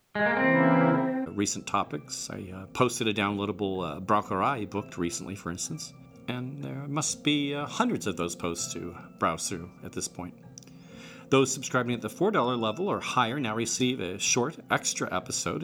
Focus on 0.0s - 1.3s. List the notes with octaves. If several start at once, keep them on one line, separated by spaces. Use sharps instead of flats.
G#3
A#3
C#3 E3 A#3 C4 E4